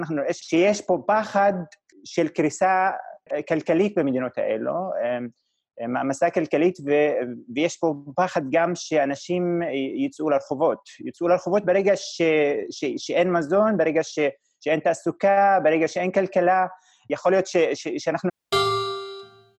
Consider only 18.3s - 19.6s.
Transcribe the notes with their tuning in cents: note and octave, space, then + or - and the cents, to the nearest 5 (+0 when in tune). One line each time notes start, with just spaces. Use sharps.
G4 +0 F5 +0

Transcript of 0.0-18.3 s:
אנחנו נראה שיש פה פחד של קריסה כלכלית במדינות האלו, מעמסה כלכלית, ו- ויש פה פחד גם שאנשים יצאו לרחובות. יצאו לרחובות ברגע ש- ש- שאין מזון, ברגע ש- שאין תעסוקה, ברגע שאין כלכלה. יכול להיות ש- ש- שאנחנו